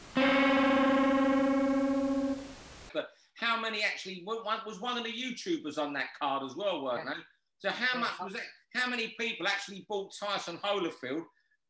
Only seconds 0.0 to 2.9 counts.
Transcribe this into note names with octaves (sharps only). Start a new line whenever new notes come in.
C4 C#4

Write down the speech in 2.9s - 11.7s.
But how many actually was one of the YouTubers on that card as well, weren't yeah. they? So how much was that? How many people actually bought Tyson Holyfield